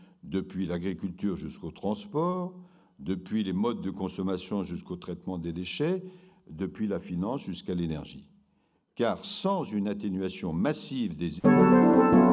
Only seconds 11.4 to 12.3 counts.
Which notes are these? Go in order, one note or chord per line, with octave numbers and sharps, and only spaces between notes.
D3 G3 B3 A4 C#5
F#3 F#4 A4
B3 C5
D4 E4
C4 A4
F#3 A3 B3 C#4 F4 C#5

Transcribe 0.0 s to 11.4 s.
depuis l'agriculture jusqu'au transport, depuis les modes de consommation jusqu'au traitement des déchets, depuis la finance jusqu'à l'énergie. Car sans une atténuation massive des